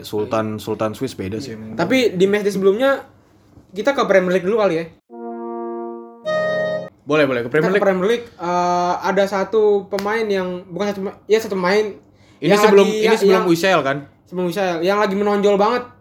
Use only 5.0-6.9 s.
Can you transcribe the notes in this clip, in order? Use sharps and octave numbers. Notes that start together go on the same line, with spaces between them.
A#3 F4
A2 C#3 F3 D#5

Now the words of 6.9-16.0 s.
Boleh boleh ke Kita Premier ke League. Premier League eh, ada satu pemain yang bukan satu ya satu pemain. Ini yang sebelum lagi- ini yang- sebelum yang- UCL kan? sebelum Michel yang lagi menonjol banget